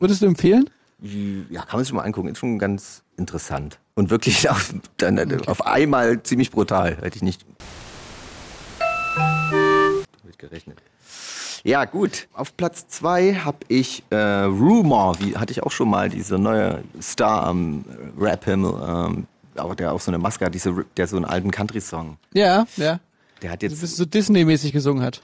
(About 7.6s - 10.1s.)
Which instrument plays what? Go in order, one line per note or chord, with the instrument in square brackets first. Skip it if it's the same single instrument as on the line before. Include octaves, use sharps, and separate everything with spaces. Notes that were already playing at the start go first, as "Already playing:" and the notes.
[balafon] E5 F5 [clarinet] E6
[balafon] D#3 G5
[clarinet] D#4 [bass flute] G4 [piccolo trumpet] D5